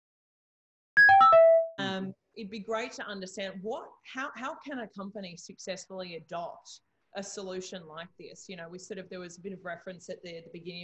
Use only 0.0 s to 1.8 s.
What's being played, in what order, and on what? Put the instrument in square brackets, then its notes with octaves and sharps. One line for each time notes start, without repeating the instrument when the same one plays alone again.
[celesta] G#6
G5
E6
E5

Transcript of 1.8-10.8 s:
um, it'd be great to understand what how how can a company successfully adopt a solution like this? You know, we sort of there was a bit of reference at the, the beginning